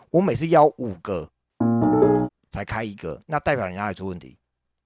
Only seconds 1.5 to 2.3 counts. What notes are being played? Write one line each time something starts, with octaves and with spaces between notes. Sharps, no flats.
A#2
B1
A4
B1 G#4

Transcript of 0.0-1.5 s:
我每次邀五个。